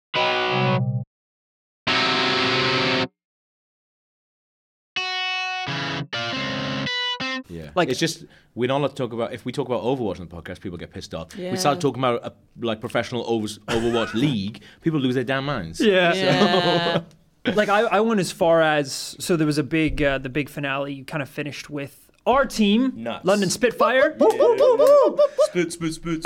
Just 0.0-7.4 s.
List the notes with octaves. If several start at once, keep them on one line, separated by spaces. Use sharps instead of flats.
F#3 B4 D#5 G5
C3 G3
A#2
C3 F#3
F#4
C#3 E3
F4 D5
C#2 C4
B4
C4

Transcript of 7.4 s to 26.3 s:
Yeah, like it's just we're not allowed to talk about. If we talk about Overwatch on the podcast, people get pissed off. Yeah. We start talking about a like professional over, Overwatch league, people lose their damn minds. yeah. Yeah. like I, I went as far as so there was a big uh, the big finale you kind of finished with our team Nuts. London Spitfire Spit, spit, spit.